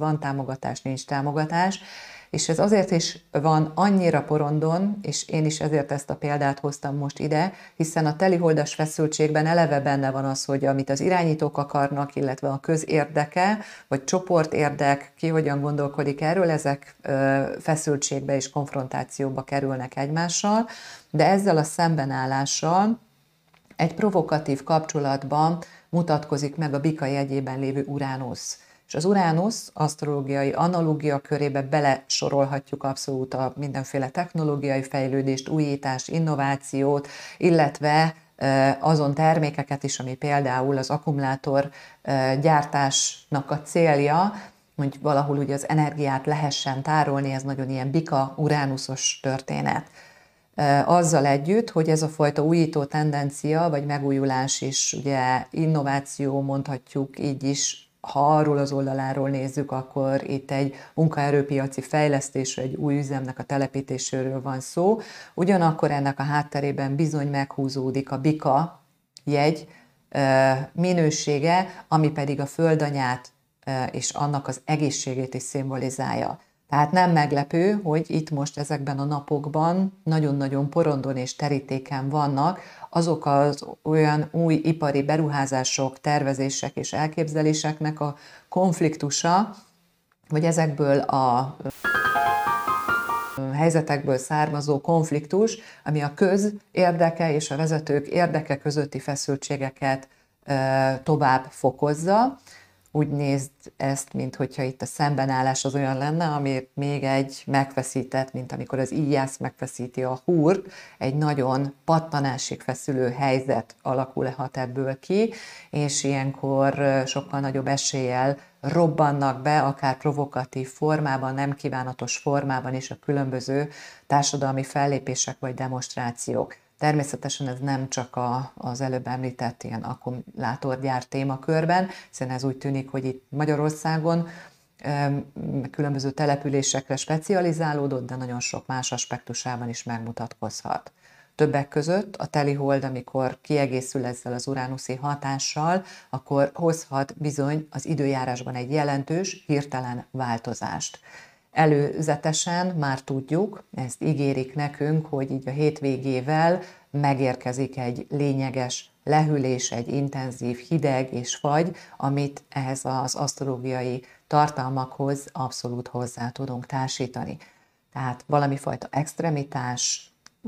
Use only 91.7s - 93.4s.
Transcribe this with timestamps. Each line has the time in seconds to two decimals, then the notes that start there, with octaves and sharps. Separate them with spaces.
91.84 F6 G#6
91.95 D#6 G6
92.05 D#6 G6
92.15 F5 G#5
92.26 G#5 C6
92.47 A#5 D6
92.67 C6 D#6
92.88 D6 F6
93.09 A#5 D6